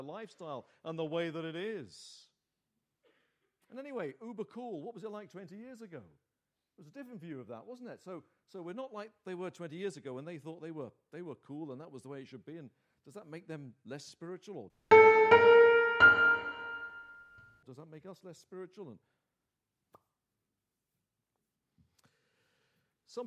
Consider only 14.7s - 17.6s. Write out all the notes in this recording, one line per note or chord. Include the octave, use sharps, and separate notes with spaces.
A4
A#4
F6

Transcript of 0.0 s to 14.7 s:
lifestyle and the way that it is. And anyway, uber cool, what was it like 20 years ago? It was a different view of that, wasn't it? So, so we're not like they were 20 years ago when they thought they were, they were cool and that was the way it should be. And does that make them less spiritual or